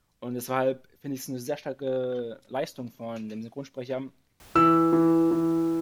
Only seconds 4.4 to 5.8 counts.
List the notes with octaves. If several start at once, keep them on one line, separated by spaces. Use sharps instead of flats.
E3 E6
E3
E3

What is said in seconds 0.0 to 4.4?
Und deshalb finde ich es eine sehr starke Leistung von dem Synchronsprecher,